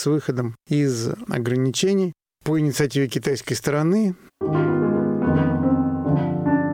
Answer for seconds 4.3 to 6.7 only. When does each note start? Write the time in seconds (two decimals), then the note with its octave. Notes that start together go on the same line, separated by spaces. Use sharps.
4.41 G#2 D#3 G4
4.55 F4
4.68 B3
4.82 G#3
4.95 B3
5.22 F2 D#3 B3
5.36 B3
5.50 B3
5.63 C4
6.04 G2 D3 F3
6.46 D4